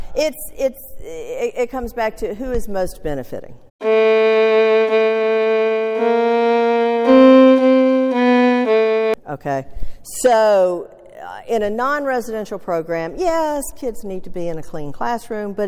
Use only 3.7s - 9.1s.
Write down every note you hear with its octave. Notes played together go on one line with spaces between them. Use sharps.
A3
A3
A#3
C4
C4
B3
A3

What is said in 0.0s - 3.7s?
it's it's it, it comes back to who is most benefiting.